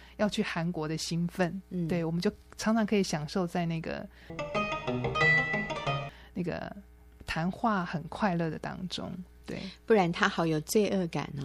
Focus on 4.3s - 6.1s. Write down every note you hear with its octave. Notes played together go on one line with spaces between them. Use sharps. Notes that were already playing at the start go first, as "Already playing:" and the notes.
Already playing: E3
D4
G#3 D#5
D#4
B2
C2
D#5
D#3 E5
C4
G#3
D#4
D5
C#3 D#5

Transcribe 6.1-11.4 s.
那个谈话很快乐的当中，对，不然他好有罪恶感哦。